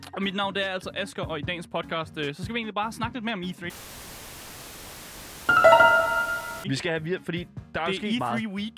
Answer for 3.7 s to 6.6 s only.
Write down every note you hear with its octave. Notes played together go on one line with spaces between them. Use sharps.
F6
E6
E5
A#5
F6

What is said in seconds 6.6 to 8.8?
Vi skal have, vir- fordi der er det sket er meget. E3 Week.